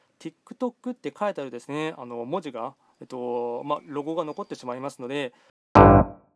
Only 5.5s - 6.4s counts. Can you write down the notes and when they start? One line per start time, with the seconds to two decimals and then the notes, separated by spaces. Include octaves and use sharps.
5.75 A1 G2 D3